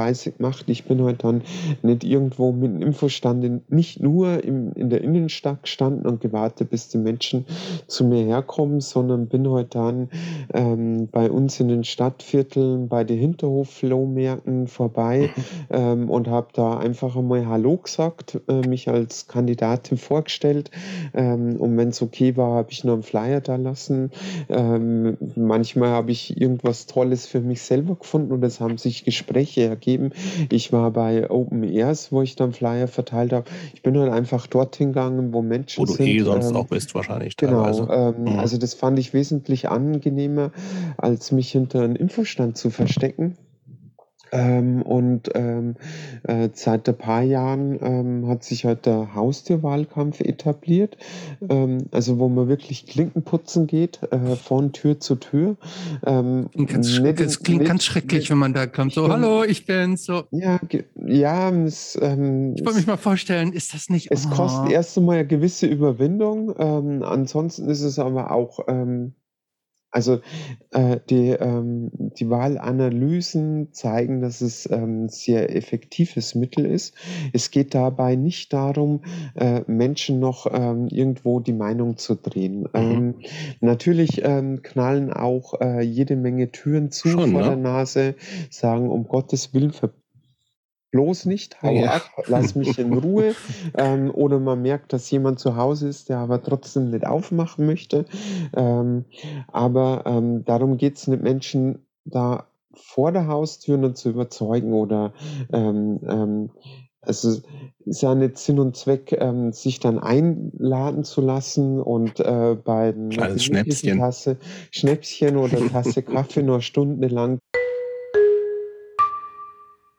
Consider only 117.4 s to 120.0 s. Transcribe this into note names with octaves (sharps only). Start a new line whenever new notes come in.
B4
G#4
D6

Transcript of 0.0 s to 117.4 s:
Weise gemacht. Ich bin heute dann nicht irgendwo mit einem Infostand, in, nicht nur im, in der Innenstadt gestanden und gewartet, bis die Menschen zu mir herkommen, sondern bin heute dann ähm, bei uns in den Stadtvierteln, bei den Hinterhof-Flohmärkten vorbei ähm, und habe da einfach einmal Hallo gesagt, äh, mich als Kandidatin vorgestellt. Ähm, und wenn es okay war, habe ich noch einen Flyer da lassen. Ähm, manchmal Mal habe ich irgendwas Tolles für mich selber gefunden und es haben sich Gespräche ergeben. Ich war bei Open Airs, wo ich dann Flyer verteilt habe. Ich bin halt einfach dorthin gegangen, wo Menschen sind. Wo du sind. eh sonst ähm, auch bist wahrscheinlich teilweise. Genau, ähm, mhm. also das fand ich wesentlich angenehmer, als mich hinter einem Infostand zu verstecken. Ähm, und ähm, äh, seit ein paar Jahren ähm, hat sich halt der Haustürwahlkampf etabliert, ähm, also wo man wirklich Klinken putzen geht, äh, von Tür zu Tür. Ähm, ganz nicht, das klingt nicht, ganz schrecklich, nicht, wenn man da kommt. So, hallo, ich bin's. So. Ja, ja. Es, ähm, ich wollte mich mal vorstellen, ist das nicht? Es oh. kostet erst einmal eine gewisse Überwindung. Ähm, ansonsten ist es aber auch ähm, also äh, die, ähm, die Wahlanalysen zeigen, dass es ähm, sehr effektives Mittel ist. Es geht dabei nicht darum, äh, Menschen noch ähm, irgendwo die Meinung zu drehen. Mhm. Ähm, natürlich ähm, knallen auch äh, jede Menge Türen zu Schon, vor ne? der Nase, sagen um Gottes Willen bloß nicht, hau ja. ab, lass mich in Ruhe. ähm, oder man merkt, dass jemand zu Hause ist, der aber trotzdem nicht aufmachen möchte. Ähm, aber ähm, darum geht es nicht Menschen da vor der Haustür zu überzeugen oder ähm, ähm, also ist ja nicht Sinn und Zweck, ähm, sich dann einladen zu lassen und äh, bei einer Schnäpschen. Tasse Schnäpschen oder Tasse Kaffee nur stundenlang